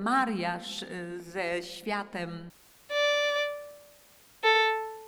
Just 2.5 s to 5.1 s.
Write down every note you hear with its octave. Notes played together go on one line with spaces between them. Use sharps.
D5
A4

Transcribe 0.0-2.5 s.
mariaż y, ze światem